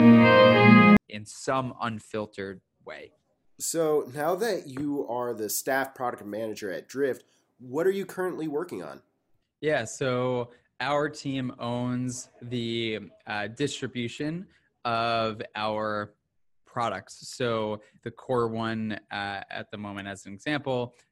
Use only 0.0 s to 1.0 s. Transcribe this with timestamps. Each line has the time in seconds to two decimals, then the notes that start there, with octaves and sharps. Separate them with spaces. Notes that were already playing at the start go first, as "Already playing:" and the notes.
Already playing: A#2 A#3 D#4
0.23 C5
0.56 A#2 F3 G#3 G#4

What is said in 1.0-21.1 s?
in some unfiltered way. So now that you are the staff product manager at Drift, what are you currently working on? Yeah, so our team owns the uh, distribution of our products. So the core one uh, at the moment, as an example,